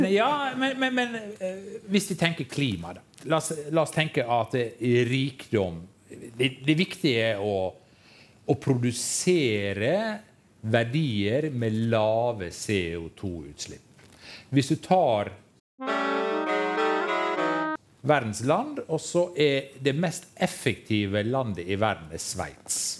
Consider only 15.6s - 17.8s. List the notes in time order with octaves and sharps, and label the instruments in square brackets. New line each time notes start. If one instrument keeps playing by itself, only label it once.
[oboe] C4
[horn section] G3 A3 [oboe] C#4
[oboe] D#4
[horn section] F#3 G#3
G3 A3
[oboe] F4
[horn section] F#3 G#3 [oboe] E4
[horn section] E3 F#3 [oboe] D#4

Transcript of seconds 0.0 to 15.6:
Ja, men, men, men eh, hvis vi tenker klima, da. La oss, la oss tenke at rikdom Det, det viktige er å, å produsere verdier med lave CO2-utslipp. Hvis du tar